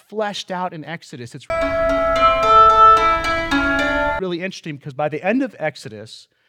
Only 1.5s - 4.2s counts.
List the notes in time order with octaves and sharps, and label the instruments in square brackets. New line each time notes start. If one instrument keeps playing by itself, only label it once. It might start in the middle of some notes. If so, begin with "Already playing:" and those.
Already playing: [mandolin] E4 E5
C#4
C#4
C4
A4
A4
E4
E4
C#4
D4